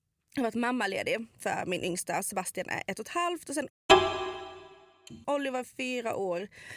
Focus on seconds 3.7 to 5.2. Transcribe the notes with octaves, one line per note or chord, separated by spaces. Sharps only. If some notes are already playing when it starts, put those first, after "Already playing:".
E4 F#4 G4 G#5 C6